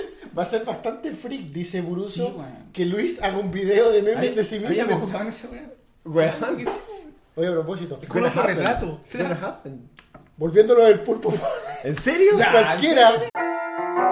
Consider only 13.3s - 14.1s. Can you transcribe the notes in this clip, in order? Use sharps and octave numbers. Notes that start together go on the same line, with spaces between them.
E4 A#4 F5 A5
F3
F#3 G3 B3 F4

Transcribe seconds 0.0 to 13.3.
Va a ser bastante freak, dice Buruso, Sí, que Luis haga un video de memes de sí Había mismo. en. Weón. Oye, a propósito, Es un. It's gonna happen. volviéndolo del pulpo. ¿En serio? Ya. Cualquiera.